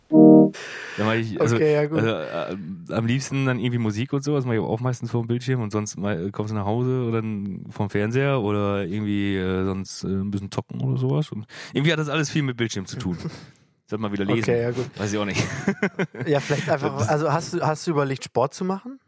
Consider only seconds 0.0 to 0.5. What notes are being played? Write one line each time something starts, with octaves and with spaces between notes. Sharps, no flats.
D#3 G3 A#3 D#4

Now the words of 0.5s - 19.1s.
Dann mache ich, also, Okay, ja, gut. also äh, am liebsten dann irgendwie Musik und sowas, mache ich aber auch meistens vor dem Bildschirm und sonst mal, kommst du nach Hause oder dann vom Fernseher oder irgendwie äh, sonst äh, ein bisschen zocken oder sowas. Und irgendwie hat das alles viel mit Bildschirm zu tun. Sollte mal wieder lesen. Okay, ja, gut. Weiß ich auch nicht. Ja, vielleicht einfach, also hast du, hast du überlegt, Sport zu machen?